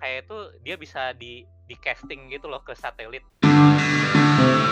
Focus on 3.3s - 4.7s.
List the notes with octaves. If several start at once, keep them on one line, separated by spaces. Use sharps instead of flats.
G2 D3
B2
G2
A2 D3
C3